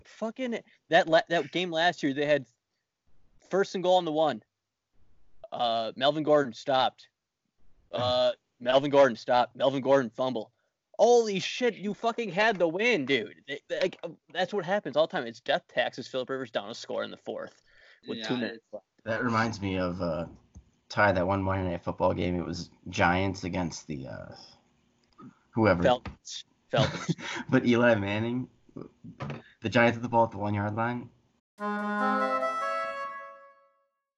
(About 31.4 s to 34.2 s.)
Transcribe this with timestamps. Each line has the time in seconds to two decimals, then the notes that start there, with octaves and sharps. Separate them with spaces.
31.60 G#3
31.80 G#3
32.00 C4
32.21 E5
32.41 E5
32.62 C#5